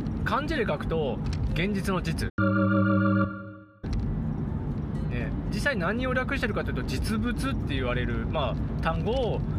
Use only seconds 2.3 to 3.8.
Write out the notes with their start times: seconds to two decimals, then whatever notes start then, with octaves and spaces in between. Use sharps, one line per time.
2.38 G#2 G3 D#4 C#5 D6 F6